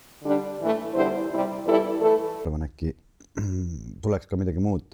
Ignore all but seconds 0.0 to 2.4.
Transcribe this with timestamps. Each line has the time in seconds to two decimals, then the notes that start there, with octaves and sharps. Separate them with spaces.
0.23 D3 G3 D4
0.59 A2 E3 A3
0.94 E2 D3 G3 E4 C5
1.29 C3 G3 E4
1.64 E2 E3 G3 E4 A4
2.00 E3 A3 E4 A4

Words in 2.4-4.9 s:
arvan, äkki tuleks ka midagi muud